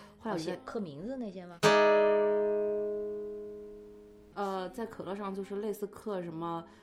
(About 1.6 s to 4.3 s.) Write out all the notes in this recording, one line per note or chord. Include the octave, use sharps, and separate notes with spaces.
G#3 D#4 E4 G#4 D5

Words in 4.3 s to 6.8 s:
呃，在可乐上就是类似刻什么。